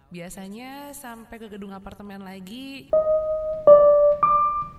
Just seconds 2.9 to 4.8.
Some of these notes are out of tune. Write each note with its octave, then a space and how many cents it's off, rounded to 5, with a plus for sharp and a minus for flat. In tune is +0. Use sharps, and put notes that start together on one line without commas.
D#5 +5
D5 -5
D6 +20